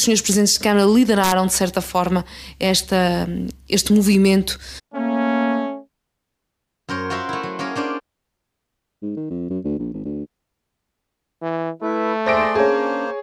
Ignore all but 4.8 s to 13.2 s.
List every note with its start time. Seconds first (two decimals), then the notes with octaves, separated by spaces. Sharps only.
4.94 A3 A#3 C#4
6.89 F#2 A#4 C5 C#5
7.10 F4 F#4 A#4 C5 E5
7.29 A3 E4
7.43 F#3
7.59 A#3 C#4 G#4 A#4
7.75 C#4 D4 C5 D5
9.03 G#2
9.17 D#3
9.31 F2
9.50 F#2
9.64 D2
9.79 A#1
9.94 G#1
10.06 D2
11.42 E3
11.82 A3 E4 B4 E5
12.26 D#2 G#4 C5 D5 E5 C6 A#6 D7
12.55 A#3 C#4 D4 G#4 C5 C#5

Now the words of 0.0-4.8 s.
senhores presentes de Câmara lideraram, de certa forma, esta, este movimento.